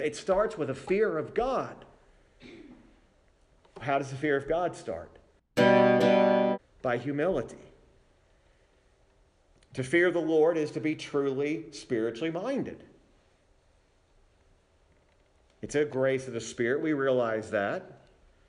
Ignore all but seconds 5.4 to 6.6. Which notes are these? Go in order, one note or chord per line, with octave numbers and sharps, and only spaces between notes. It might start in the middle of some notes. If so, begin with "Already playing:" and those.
B2 G3 D4
B2 G3 D4